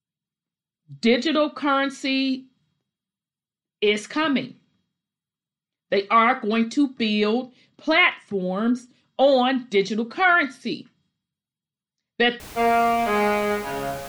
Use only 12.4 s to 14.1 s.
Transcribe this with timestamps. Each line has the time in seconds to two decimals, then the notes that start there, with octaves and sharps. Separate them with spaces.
12.57 A#3
13.06 G#3
13.63 C#3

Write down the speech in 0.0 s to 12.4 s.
digital currency is coming. They are going to build platforms on digital currency. That